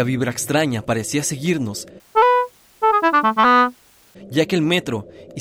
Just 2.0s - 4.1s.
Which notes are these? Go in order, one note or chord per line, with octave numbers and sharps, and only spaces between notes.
A4
B4
A4
G#4
E4
D4
A3
A3
B3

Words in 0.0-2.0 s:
vibra extraña parecía seguirnos,